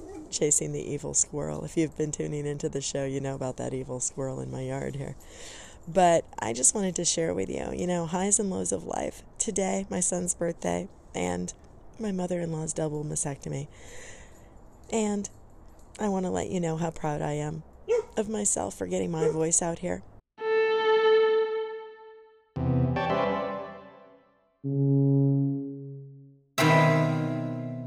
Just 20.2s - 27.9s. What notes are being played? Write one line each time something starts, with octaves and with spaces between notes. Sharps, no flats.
A4
E2 C3
G4 C#5 D5 G5 A5
G3 C#4 B4 C5 D5 E5
C#3
B2 D#3 F#3 C4 E5